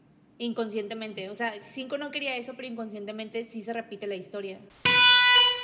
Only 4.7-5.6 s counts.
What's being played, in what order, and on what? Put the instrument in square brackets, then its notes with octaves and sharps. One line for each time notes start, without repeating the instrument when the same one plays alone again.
[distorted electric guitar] B4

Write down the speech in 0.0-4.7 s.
Inconscientemente. O sea, Cinco no quería eso, pero inconscientemente sí se repite la historia.